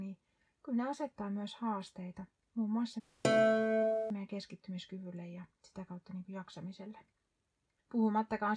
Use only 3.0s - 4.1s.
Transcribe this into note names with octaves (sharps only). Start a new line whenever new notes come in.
A3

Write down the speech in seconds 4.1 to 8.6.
meidän keskittymiskyvylle ja sitä kautta niin kuin jaksamiselle. Puhumattakaan